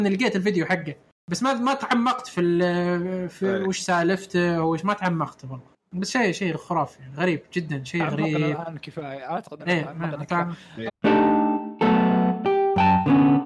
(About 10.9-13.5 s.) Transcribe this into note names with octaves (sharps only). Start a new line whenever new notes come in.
A3 D4 D#4 G4 A4
F#3 A3 B3 A4
G4
F#2 G5 A5
D3 B3 C#4